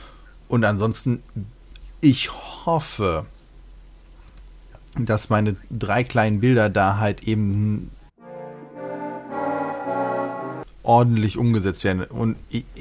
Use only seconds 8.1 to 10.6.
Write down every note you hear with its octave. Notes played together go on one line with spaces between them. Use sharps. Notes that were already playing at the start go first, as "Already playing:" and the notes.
D3 F3 A#3
C3 F3 A#3 D4
G2 D#3 G3 A#3 C#4
B2 F#3 A3 C#4
C3 D#3